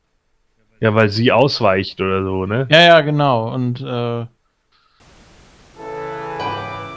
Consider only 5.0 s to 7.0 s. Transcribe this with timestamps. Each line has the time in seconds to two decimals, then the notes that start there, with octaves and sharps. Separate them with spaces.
5.76 C#3 E3 A4
6.40 G#2 B4 G5 D6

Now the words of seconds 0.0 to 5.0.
Ja, weil sie ausweicht oder so, ne? Ja, ja, genau. Und äh,